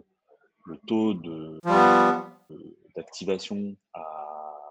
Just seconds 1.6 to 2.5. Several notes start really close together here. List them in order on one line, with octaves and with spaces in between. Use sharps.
F3 G3 B3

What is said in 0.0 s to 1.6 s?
le, taux